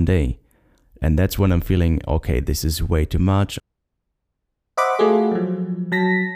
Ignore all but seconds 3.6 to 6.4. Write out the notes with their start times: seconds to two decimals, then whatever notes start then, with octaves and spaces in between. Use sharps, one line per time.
4.77 C5 D#5 E5 F#5 B5 D6
4.99 A3 F4 F#4 G#4 A4
5.31 F3 F#3
5.92 F#3 A5 A#6 B6